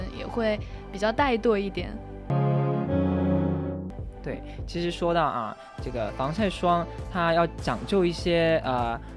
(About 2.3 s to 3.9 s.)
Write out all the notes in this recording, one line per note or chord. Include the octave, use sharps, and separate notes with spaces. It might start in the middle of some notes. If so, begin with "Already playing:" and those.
Already playing: C#3 F3 G#3
F2 D#3 F#3 C#4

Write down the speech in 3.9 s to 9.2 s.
对，其实说到啊，这个防晒霜它要讲究一些呃